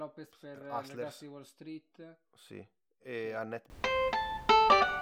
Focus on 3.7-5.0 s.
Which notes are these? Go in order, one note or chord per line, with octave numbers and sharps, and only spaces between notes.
C5
A5
A4
G4 D5
F#5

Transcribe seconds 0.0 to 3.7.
Lopez per eh, Hustlers. Wall Street. sì, e Annette